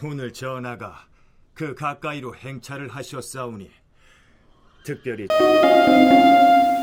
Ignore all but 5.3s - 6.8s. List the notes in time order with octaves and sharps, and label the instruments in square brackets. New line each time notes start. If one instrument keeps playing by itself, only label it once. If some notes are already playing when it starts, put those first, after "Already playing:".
Already playing: [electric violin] D#5
[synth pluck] D#4 F#4
[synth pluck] C#4 F4 [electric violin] F5
[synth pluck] C4 D#4
C#4 F4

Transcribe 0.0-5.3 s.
오늘 전하가 그 가까이로 행차를 하셨사오니 특별히